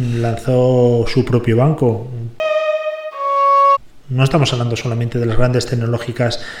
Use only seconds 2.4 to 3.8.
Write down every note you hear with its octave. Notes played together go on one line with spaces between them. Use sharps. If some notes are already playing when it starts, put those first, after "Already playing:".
Already playing: D#5
C#5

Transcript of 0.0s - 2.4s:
lanzó su propio banco,